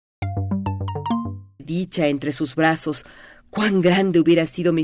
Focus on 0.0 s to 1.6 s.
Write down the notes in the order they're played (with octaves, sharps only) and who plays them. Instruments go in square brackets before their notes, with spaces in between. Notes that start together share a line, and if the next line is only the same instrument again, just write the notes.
[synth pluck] G2 F5
G2
G3
G2 A5
G2
A#5
D3
A#5
A#3 C6
G2